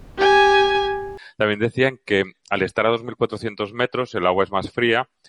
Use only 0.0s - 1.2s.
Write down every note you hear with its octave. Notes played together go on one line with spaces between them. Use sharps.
G4 G#5